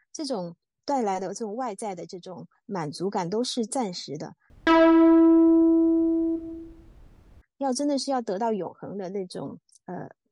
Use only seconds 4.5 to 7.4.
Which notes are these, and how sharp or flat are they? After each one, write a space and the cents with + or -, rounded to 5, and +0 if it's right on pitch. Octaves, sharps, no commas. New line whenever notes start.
E4 -5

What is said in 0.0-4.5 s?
这种带来的这种外在的这种满足感都是暂时的。